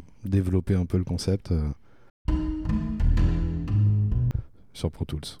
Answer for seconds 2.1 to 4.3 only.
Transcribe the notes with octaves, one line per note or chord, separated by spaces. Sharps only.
D#4
D#3 A3
D#1
E2 D4
G#1
B2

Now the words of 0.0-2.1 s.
développé un peu le concept euh,